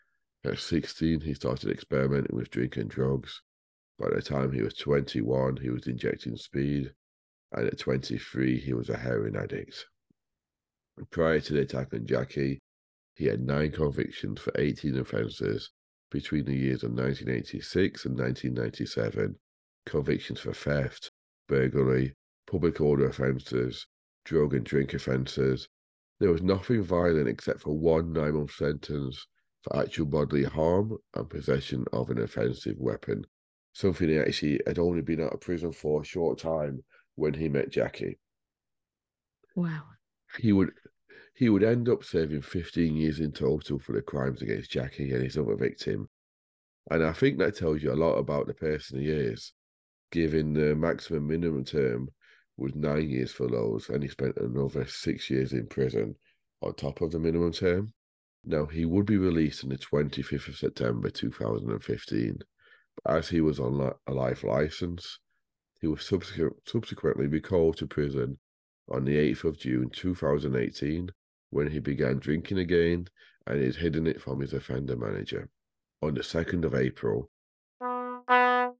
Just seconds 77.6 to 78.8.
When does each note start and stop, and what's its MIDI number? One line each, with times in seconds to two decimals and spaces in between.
77.80 78.13 59
78.28 78.63 59